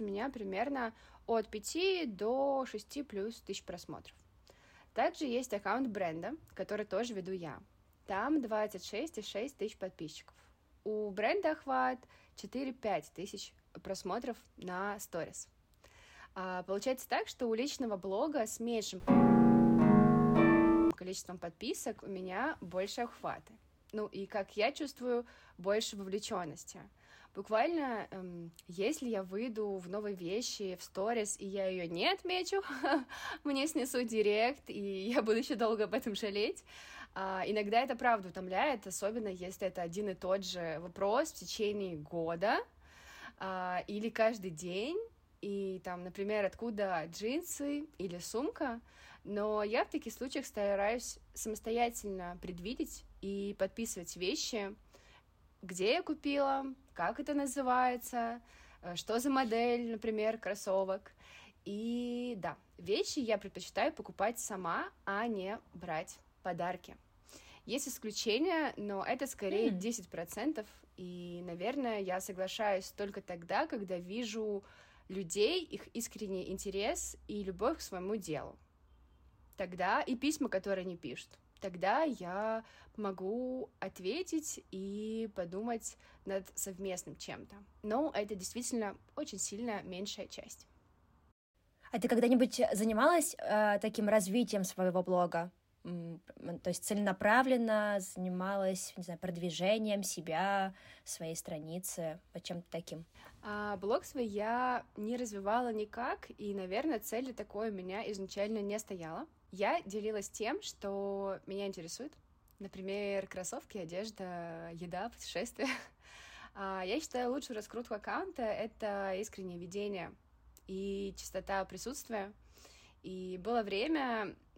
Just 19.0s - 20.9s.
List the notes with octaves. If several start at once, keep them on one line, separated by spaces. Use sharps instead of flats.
C#3 E3 G3 A#3 B3 C#4
G#2 D#3
D#4 E4 A4 D5 C#6